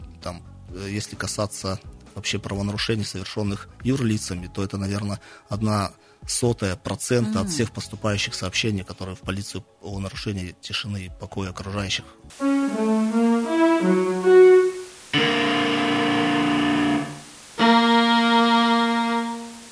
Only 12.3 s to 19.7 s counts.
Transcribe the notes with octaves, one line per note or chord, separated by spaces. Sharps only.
C#4
A3
A#3
E4
F#3
F#4
D3 A#3
A#3 A#4